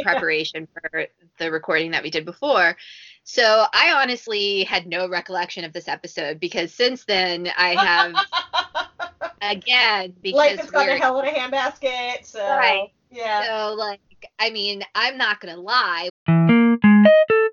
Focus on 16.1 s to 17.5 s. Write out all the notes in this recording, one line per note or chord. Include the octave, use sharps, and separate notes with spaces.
E3
A#3
G#3
D#5
A4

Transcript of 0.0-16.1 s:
preparation for the recording that we did before. So I honestly had no recollection of this episode because since then I have again because life has gone to hell in a handbasket. So right. yeah. So like I mean I'm not gonna lie.